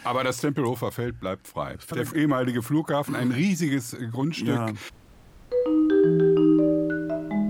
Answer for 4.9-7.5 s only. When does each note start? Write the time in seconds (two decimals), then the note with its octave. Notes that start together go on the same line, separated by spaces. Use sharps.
5.52 B4
5.66 D#4
5.90 G4
6.04 E3
6.20 G4
6.37 D#4
6.59 D5
6.90 F#6
7.10 E5
7.31 G#3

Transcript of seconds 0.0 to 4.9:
Aber das Tempelhofer Feld bleibt frei. Der ehemalige Flughafen, ein riesiges Grundstück ja.